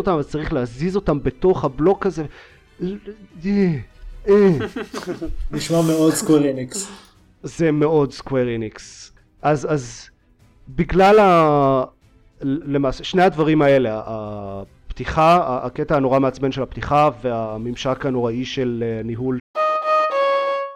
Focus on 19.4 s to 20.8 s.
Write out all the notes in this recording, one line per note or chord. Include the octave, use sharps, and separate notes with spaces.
D#5
D#5
C#5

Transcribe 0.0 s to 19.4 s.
אותם אז צריך להזיז אותם בתוך הבלוק הזה נשמע מאוד Square Enix זה מאוד Square Enix אז אז בגלל ה... למעשה שני הדברים האלה הפתיחה הקטע הנורא מעצבן של הפתיחה והממשק הנוראי של אה, ניהול